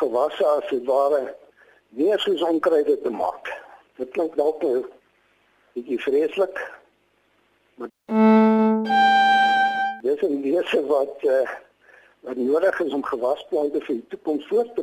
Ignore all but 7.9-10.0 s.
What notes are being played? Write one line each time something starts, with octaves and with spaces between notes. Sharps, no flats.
A3
G5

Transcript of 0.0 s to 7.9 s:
gewasse as dit ware weer soos onkruide te maak. Dit klink dalk 'n bietjie vreeslik, maar